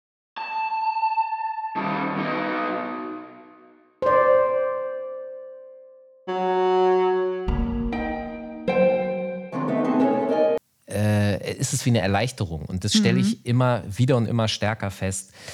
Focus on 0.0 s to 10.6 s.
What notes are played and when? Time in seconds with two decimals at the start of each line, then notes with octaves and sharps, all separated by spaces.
0.38 A5
1.77 D#3 G3
2.16 B2 D#4
4.02 C5 D5
6.28 F#3
7.48 A#3
7.92 D#4 G5
8.68 F#3 C5 G5
9.52 D#3 F3 F#3 G#3 C4 D4
9.68 A3 B3 D#4 E5
9.84 C4 D#4 G#4 A5
10.00 B3 C#4 D4 A4 C#5
10.13 A5
10.28 A#4 D5 D#5 G#5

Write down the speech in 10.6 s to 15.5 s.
äh, ist es wie eine Erleichterung. Und das stelle ich mhm. immer wieder und immer stärker fest.